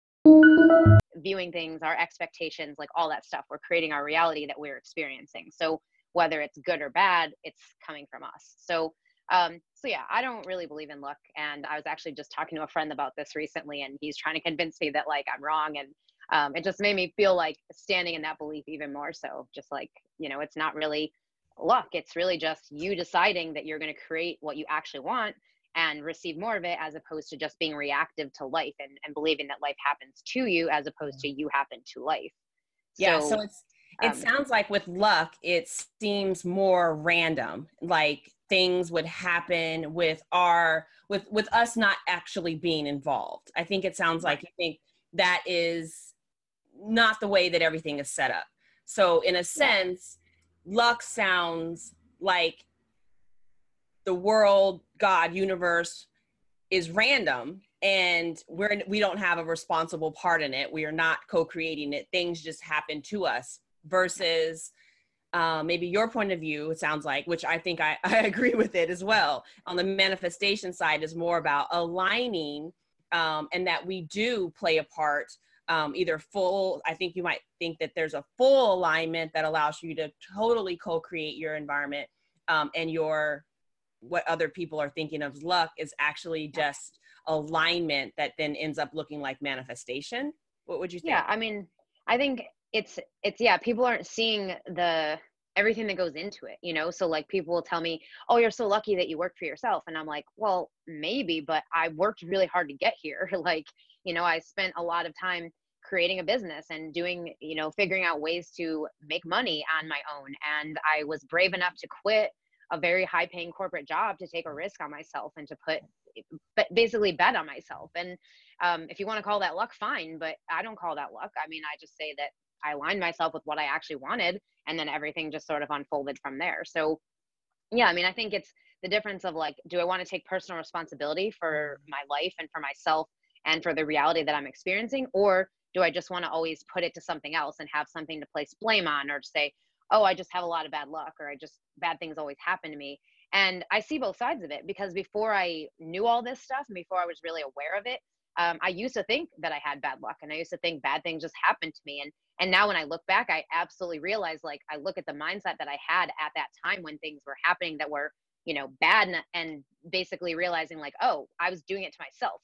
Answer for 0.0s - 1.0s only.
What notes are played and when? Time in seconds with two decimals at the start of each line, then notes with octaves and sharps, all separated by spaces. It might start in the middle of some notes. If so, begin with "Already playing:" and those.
0.25 D#4
0.43 F#6
0.57 E4
0.70 E5
0.86 G#2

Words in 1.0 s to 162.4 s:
viewing things, our expectations, like all that stuff. We're creating our reality that we're experiencing. So whether it's good or bad, it's coming from us. So um, so yeah, I don't really believe in luck. And I was actually just talking to a friend about this recently, and he's trying to convince me that like I'm wrong. And um, it just made me feel like standing in that belief even more so. Just like you know, it's not really luck. It's really just you deciding that you're going to create what you actually want and receive more of it as opposed to just being reactive to life and, and believing that life happens to you as opposed to you happen to life. Yeah, so, so it's it um, sounds like with luck it seems more random like things would happen with our with with us not actually being involved. I think it sounds like you think that is not the way that everything is set up. So in a sense luck sounds like the world god universe is random and we're we don't have a responsible part in it we are not co-creating it things just happen to us versus uh, maybe your point of view, it sounds like, which I think I, I agree with it as well. On the manifestation side, is more about aligning um, and that we do play a part. Um, either full, I think you might think that there's a full alignment that allows you to totally co create your environment um, and your what other people are thinking of luck is actually just alignment that then ends up looking like manifestation. What would you think? Yeah, I mean, I think it's it's yeah people aren't seeing the everything that goes into it you know so like people will tell me oh you're so lucky that you work for yourself and i'm like well maybe but i worked really hard to get here like you know i spent a lot of time creating a business and doing you know figuring out ways to make money on my own. And i was brave enough to quit a very high paying corporate job to take a risk on myself and to put but basically bet on myself. And um, if you want to call that luck fine but i don't call that luck. I mean i just say that I aligned myself with what I actually wanted, and then everything just sort of unfolded from there. So, yeah, I mean, I think it's the difference of like, do I want to take personal responsibility for my life and for myself and for the reality that I'm experiencing, or do I just want to always put it to something else and have something to place blame on, or to say, oh, I just have a lot of bad luck, or I just bad things always happen to me. And I see both sides of it because before I knew all this stuff and before I was really aware of it, um, I used to think that I had bad luck and I used to think bad things just happened to me. And and now when I look back, I absolutely realize like I look at the mindset that I had at that time when things were happening that were, you know, bad and, and basically realizing like, oh, I was doing it to myself.